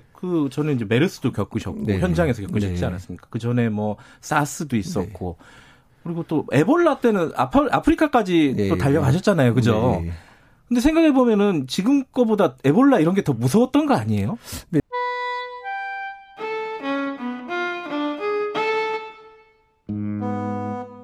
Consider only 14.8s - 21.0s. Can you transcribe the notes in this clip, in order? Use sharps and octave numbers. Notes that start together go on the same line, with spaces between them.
B4
G5
A4
C#4
B3
F4
D4
G#4
A4
G#2
B3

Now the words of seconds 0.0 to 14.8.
그 저는 이제 메르스도 겪으셨고 네. 현장에서 겪으셨지 네. 않았습니까? 그 전에 뭐 사스도 있었고. 네. 그리고 또 에볼라 때는 아프리카까지 또 네. 달려가셨잖아요. 그죠? 네. 근데 생각해 보면은 지금 거보다 에볼라 이런 게더 무서웠던 거 아니에요? 근데